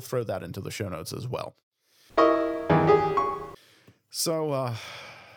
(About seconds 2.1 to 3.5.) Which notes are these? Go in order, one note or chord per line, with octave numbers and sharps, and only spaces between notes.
E4 A#4 D#5 C#6
E2 D#3 E3
G4 G#4
C#6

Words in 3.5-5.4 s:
So uh,